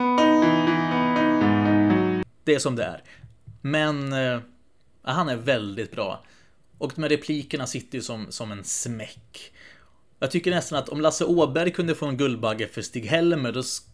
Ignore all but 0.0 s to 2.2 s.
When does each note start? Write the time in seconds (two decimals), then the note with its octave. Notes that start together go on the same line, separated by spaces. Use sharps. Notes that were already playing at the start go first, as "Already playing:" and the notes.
Already playing: B3
0.18 D#4
0.42 E3
0.67 E3
0.91 B3
1.16 D#4
1.41 G#2
1.65 D#4
1.90 F#3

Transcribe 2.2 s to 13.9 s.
det är som det är. Men eh, han är väldigt bra. Och de här replikerna sitter ju som, som en smäck. Jag tycker nästan att om Lasse Åberg kunde få en Guldbagge för Stig-Helmer, då